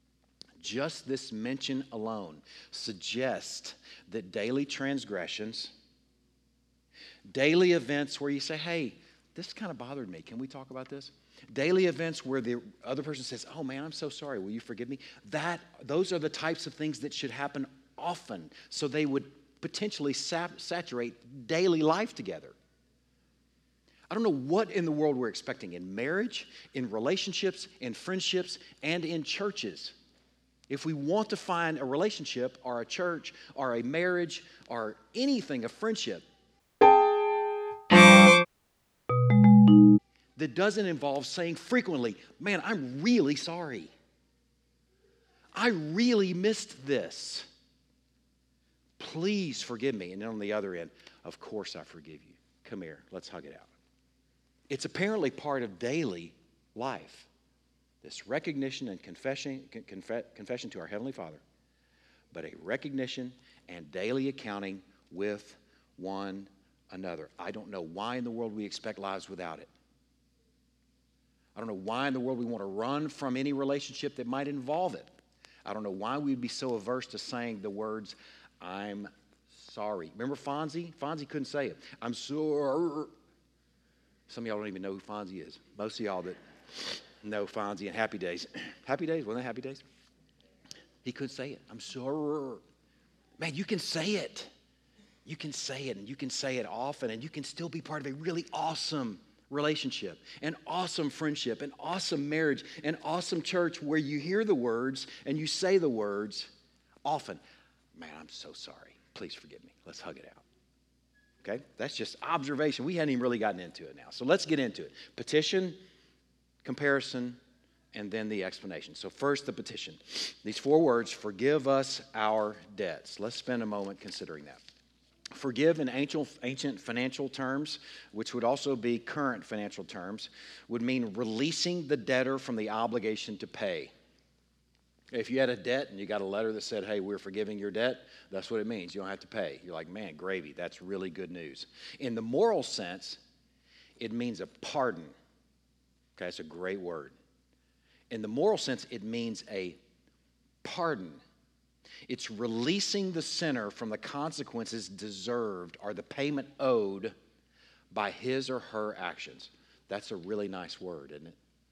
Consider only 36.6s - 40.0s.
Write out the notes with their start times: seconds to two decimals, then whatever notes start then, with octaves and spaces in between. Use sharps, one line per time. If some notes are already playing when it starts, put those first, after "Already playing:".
36.81 G#4 G5 A5
37.92 G2 F3 C5 C#6 D6
39.10 B2
39.30 G#3
39.44 G#3
39.68 D#4